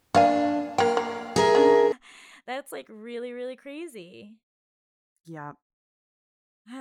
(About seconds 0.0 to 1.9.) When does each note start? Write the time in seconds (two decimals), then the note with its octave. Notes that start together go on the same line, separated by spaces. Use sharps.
0.14 A#3 D4 F5 G#5
0.78 A#3 F5 G5
0.97 A#3
1.36 G#4 A#4 E5
1.55 C#4 D4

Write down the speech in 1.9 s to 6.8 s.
that's like really really crazy yeah. i